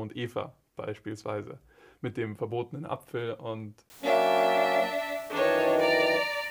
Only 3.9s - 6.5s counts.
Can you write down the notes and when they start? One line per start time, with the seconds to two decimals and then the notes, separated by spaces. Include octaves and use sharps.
4.03 F#3 A#3 C#4 D4 E5
5.30 F#2 D#3 E3 D4 D#4 C#5
5.79 D5 A#5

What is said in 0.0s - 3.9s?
und Eva beispielsweise mit dem verbotenen Apfel und